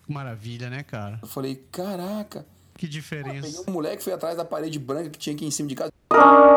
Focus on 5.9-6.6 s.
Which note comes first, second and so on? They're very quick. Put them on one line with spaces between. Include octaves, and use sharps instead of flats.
D#5 A#4 D4 C#4